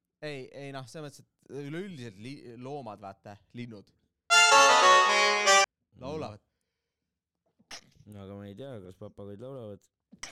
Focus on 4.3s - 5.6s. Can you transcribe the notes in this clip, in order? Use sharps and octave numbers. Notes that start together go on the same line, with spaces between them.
A4 F5
C#4 A4
B3 D#5
F#4 C#5
G#3
G4 D5